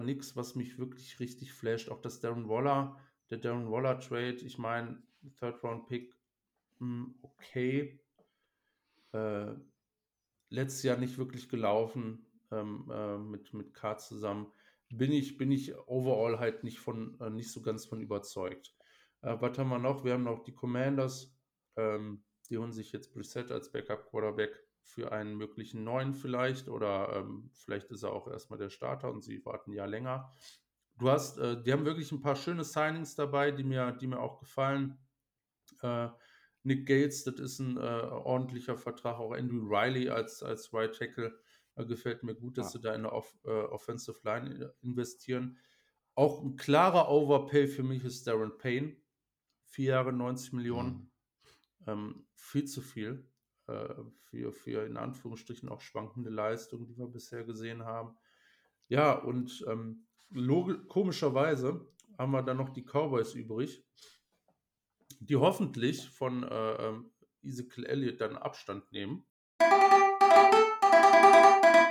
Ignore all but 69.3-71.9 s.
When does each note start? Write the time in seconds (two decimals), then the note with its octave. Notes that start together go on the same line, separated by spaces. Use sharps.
69.60 E4
69.71 G4
69.81 G4
69.91 G4
70.21 G4
70.31 E4
70.36 G4
70.52 A4
70.82 G4
70.92 E4
71.03 G4
71.13 E4
71.23 G4
71.33 E4
71.43 G4
71.63 E4
71.74 E4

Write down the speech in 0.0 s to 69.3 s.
nichts, was mich wirklich richtig flasht. Auch das Darren Waller, der Darren Waller Trade, ich meine, Third Round Pick, hm, okay. Äh, letztes Jahr nicht wirklich gelaufen ähm, äh, mit, mit K zusammen. Bin ich, bin ich overall halt nicht von, äh, nicht so ganz von überzeugt. Äh, was haben wir noch? Wir haben noch die Commanders, ähm, die holen sich jetzt Brissett als Backup Quarterback für einen möglichen neuen vielleicht oder ähm, vielleicht ist er auch erstmal der Starter und sie warten ja länger. Du hast, äh, die haben wirklich ein paar schöne Signings dabei, die mir, die mir auch gefallen. Äh, Nick Gates, das ist ein äh, ordentlicher Vertrag. Auch Andrew Riley als, als Right Tackle äh, gefällt mir gut, dass ja. sie da in eine Off äh, Offensive Line investieren. Auch ein klarer Overpay für mich ist Darren Payne. Vier Jahre 90 Millionen. Mhm. Ähm, viel zu viel äh, für, für in Anführungsstrichen auch schwankende Leistungen, die wir bisher gesehen haben. Ja, und ähm, komischerweise haben wir dann noch die Cowboys übrig, die hoffentlich von äh, ähm, Ezekiel Elliott dann Abstand nehmen,